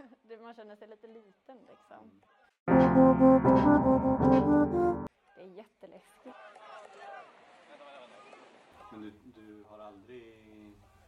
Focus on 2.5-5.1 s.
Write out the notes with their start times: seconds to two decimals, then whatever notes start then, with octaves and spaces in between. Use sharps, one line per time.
2.68 D2 C3 F3 C4
2.93 C4
3.18 C4
3.44 E1 D2 C3 G3 C4
3.63 D4
3.82 C4
4.01 C4
4.20 E2 D3 G3 C4
4.45 D4
4.71 F4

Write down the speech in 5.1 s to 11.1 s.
Det är jätteläskigt. Men du, du har aldrig